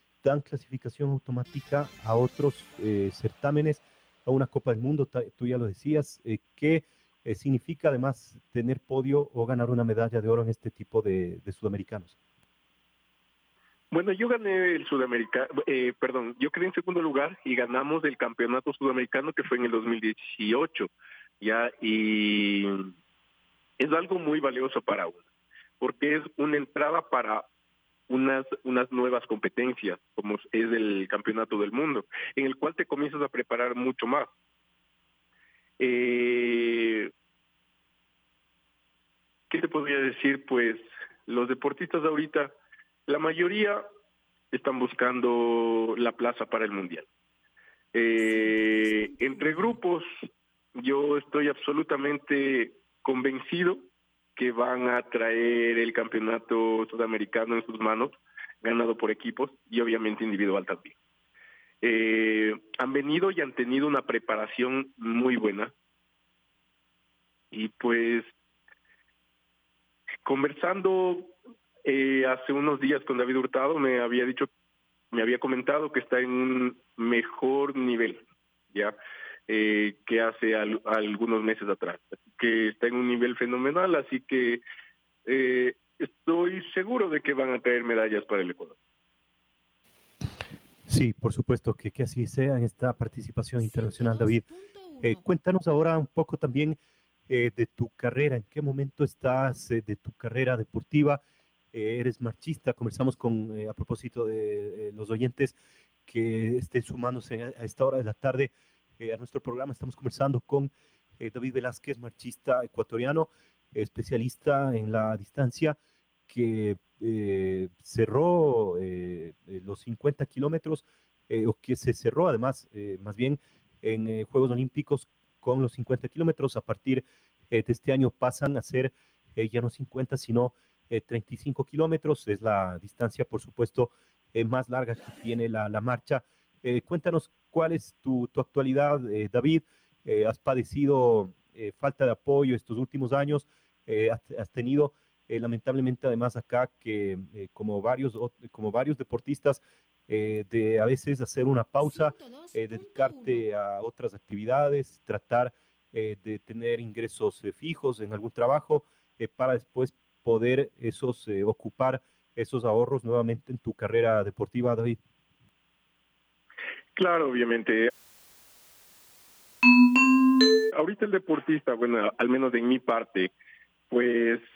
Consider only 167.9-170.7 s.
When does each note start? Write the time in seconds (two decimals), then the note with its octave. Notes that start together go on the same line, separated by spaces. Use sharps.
169.63 B3
169.96 C4
170.41 A4